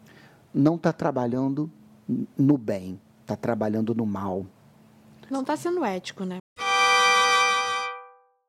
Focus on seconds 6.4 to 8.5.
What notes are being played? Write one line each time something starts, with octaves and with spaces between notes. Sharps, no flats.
B4 G5 D6 D#6